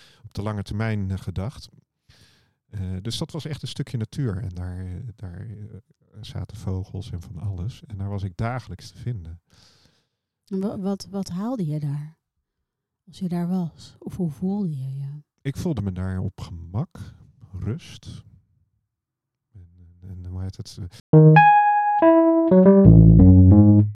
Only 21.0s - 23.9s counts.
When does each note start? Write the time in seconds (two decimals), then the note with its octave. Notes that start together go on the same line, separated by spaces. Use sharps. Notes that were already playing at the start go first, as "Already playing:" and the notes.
21.13 D#3
21.36 G#5
22.02 E4
22.51 F#3
22.66 G3
22.85 A1
23.19 F#2
23.51 G#2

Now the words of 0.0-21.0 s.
op de lange termijn gedacht. Eh, dus dat was echt een stukje natuur. En daar, eh, daar eh, zaten vogels en van alles. En daar was ik dagelijks te vinden. en wa- wat, wat haalde je daar? Als je daar was? Of hoe voelde je je? Ik voelde me daar op gemak, rust. En, en, en hoe heet het?